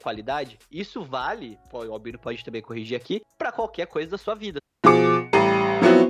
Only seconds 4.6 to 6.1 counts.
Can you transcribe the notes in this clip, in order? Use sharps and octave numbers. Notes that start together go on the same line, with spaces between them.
B2 F3 G#4 D6 C#7
A1 G3 A#5 C7 D#7
F3 F#3 B3 C4 E4 F#4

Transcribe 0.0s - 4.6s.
qualidade, isso vale, o Albino pode também corrigir aqui, para qualquer coisa da sua vida